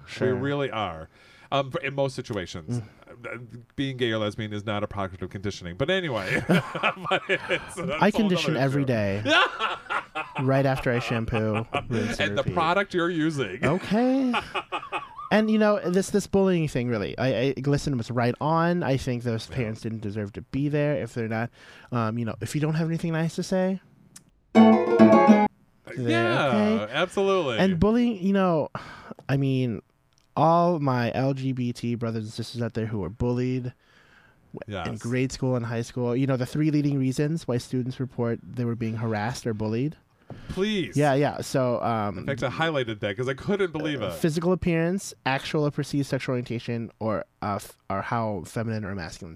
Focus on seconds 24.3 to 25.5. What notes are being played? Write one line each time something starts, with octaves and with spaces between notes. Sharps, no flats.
A2 A3 B3 A4 F#5
F4 B4
F4 A#4
A2 F3 A3 E4 F#4
F3 F4 G#4 C5 C#5
G#3 B3 G#4